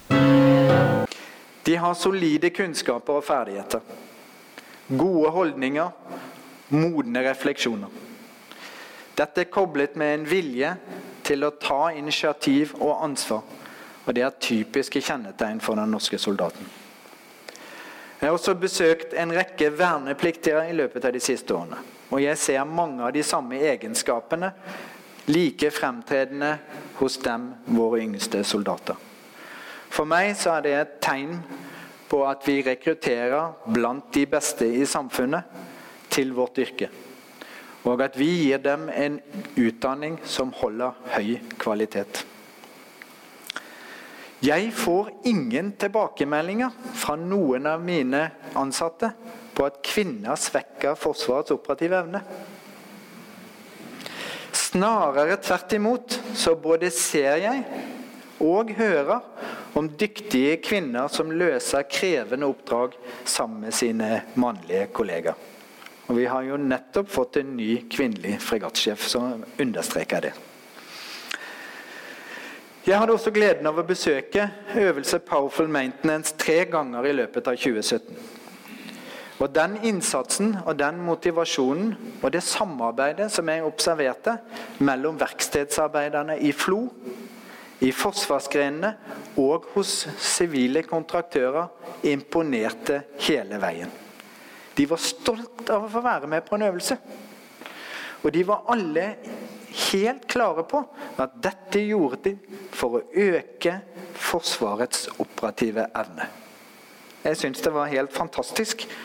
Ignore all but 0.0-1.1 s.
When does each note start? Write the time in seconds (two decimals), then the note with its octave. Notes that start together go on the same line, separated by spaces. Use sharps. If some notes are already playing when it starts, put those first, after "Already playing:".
0.11 C#3 B3 C#4 D#4 A4 C5 E5
0.69 A2 F3 B3 G4